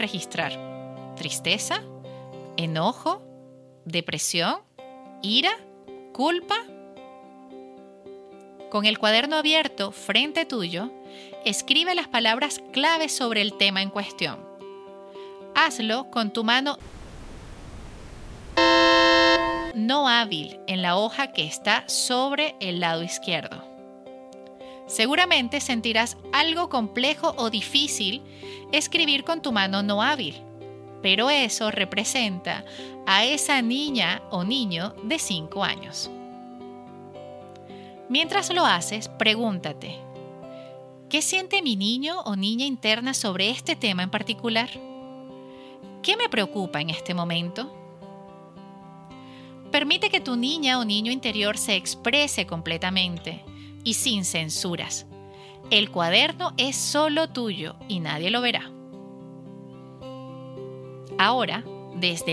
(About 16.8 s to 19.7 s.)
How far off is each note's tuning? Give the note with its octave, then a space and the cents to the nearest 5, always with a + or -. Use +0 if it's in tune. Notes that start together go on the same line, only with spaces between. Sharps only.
E4 +15 C5 +0 A#5 -25